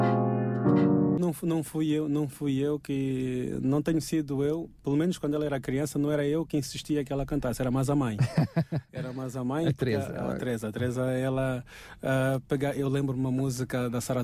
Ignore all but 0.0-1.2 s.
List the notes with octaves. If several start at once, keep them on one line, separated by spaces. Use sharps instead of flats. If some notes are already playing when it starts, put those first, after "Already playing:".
Already playing: B2 G#3 C4 F4
G2 D3 F#3 A#3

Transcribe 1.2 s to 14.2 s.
não, não fui eu, não fui eu que não tenho sido eu, pelo menos quando ela era criança, não era eu que insistia que ela cantasse, era mais a mãe. era mais a mãe. a Teresa. A, a Teresa, a Teresa, ela uh, pega, eu lembro uma música da Sara